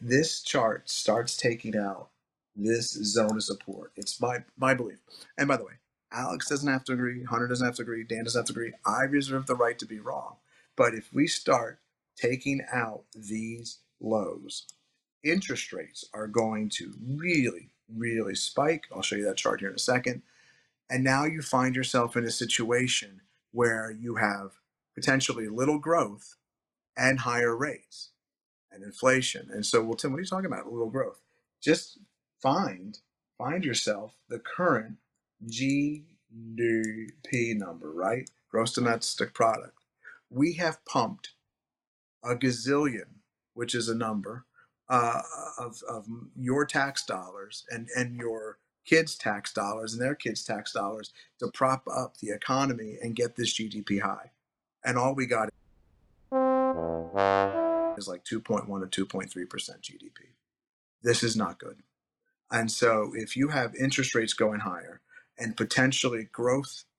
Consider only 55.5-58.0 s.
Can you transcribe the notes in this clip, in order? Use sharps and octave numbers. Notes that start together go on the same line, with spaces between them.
C4
E2
G2
E4